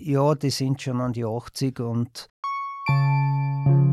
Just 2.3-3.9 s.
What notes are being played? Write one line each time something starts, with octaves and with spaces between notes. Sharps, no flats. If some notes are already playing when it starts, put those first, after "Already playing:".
C#6
C#3 A5 D7
C#3 F3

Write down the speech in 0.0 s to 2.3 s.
Ja, die sind schon an die 80 und